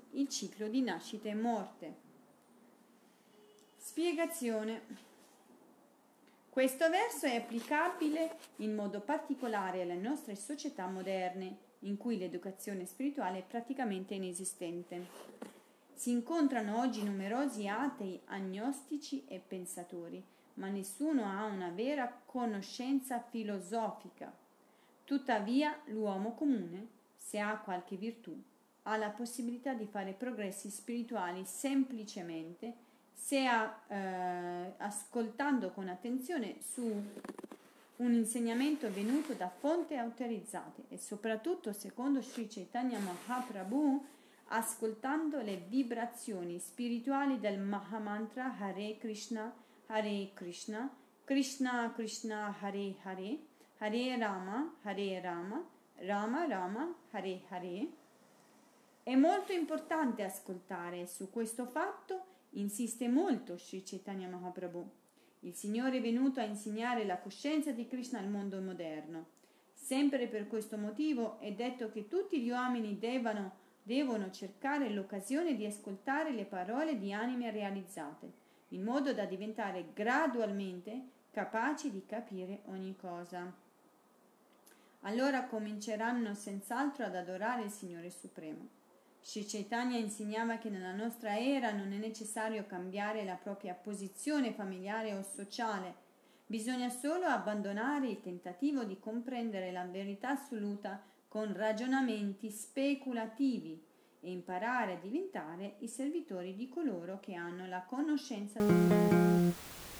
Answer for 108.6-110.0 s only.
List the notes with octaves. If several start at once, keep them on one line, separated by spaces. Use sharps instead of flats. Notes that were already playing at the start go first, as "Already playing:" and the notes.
Already playing: G#3
F3
G#3
F3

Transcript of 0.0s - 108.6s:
il ciclo di nascita e morte. Spiegazione. Questo verso è applicabile in modo particolare alle nostre società moderne in cui l'educazione spirituale è praticamente inesistente. Si incontrano oggi numerosi atei, agnostici e pensatori, ma nessuno ha una vera conoscenza filosofica. Tuttavia l'uomo comune, se ha qualche virtù, ha la possibilità di fare progressi spirituali semplicemente se ha, eh, ascoltando con attenzione su un insegnamento venuto da fonti autorizzate e soprattutto secondo Sri Chaitanya Mahaprabhu ascoltando le vibrazioni spirituali del Mahamantra Hare Krishna Hare Krishna Krishna Krishna Hare Hare Hare Rama Hare Rama Rama Rama Hare Hare. È molto importante ascoltare su questo fatto insiste molto Sri Chaitanya Mahaprabhu il Signore è venuto a insegnare la coscienza di Krishna al mondo moderno. Sempre per questo motivo è detto che tutti gli uomini devono, devono cercare l'occasione di ascoltare le parole di anime realizzate, in modo da diventare gradualmente capaci di capire ogni cosa. allora cominceranno senz'altro ad adorare il Signore Supremo. Sri Chaitanya insegnava che nella nostra era non è necessario cambiare la propria posizione familiare o sociale, bisogna solo abbandonare il tentativo di comprendere la verità assoluta con ragionamenti speculativi e imparare a diventare i servitori di coloro che hanno la conoscenza